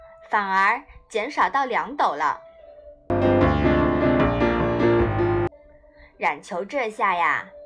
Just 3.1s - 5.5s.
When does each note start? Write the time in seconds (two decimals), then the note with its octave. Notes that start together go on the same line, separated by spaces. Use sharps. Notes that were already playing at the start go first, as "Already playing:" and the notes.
Already playing: G1 G2 F3 G#3 C4
3.22 G2 F3 G#3 C4
3.41 D2
3.62 C3 F3 G#3 D4
3.81 D2
4.00 C3 F3 G#3 D4
4.20 A#1
4.40 A#2 F3 A#3 D4
4.60 A#1
4.80 A#2 F3 A#3 D4
4.99 G#1
5.18 F3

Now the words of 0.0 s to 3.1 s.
反而减少到两斗了。